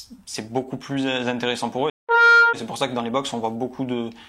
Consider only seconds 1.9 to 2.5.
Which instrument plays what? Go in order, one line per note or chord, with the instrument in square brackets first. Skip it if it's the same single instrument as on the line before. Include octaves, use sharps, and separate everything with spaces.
[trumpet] A#4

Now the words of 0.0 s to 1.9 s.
c'est beaucoup plus intéressant pour eux.